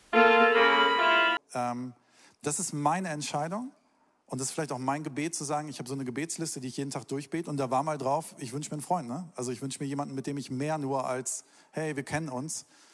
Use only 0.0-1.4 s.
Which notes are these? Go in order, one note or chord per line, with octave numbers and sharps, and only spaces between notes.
A#3 F4 A4
C#3 A#3 B5
E4 F4